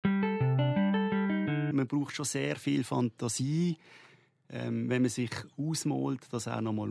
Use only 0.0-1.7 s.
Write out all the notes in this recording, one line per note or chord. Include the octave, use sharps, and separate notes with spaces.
G3
A4
C3
D4
G3
A4
G3
D#4
D3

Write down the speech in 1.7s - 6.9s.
man braucht schon sehr viel Fantasie, ähm, wenn man sich ausmalt, dass er nochmal